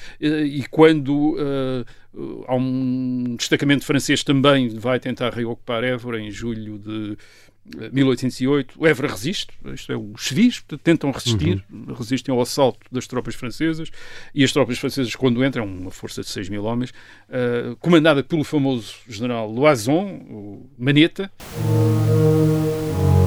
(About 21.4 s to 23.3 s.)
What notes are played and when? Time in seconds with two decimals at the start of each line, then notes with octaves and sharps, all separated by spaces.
21.55 A2 D#3
22.88 F#2 C#3